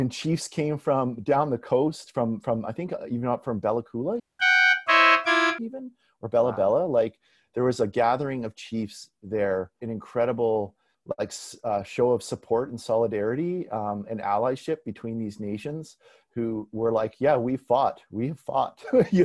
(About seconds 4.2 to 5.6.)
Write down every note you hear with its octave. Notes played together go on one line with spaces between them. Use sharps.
F#5 G5
E4 C5 C#5 D#5 E5
E4 F4 D6 G#6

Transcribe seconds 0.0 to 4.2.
and chiefs came from down the coast from from i think even up from bella coola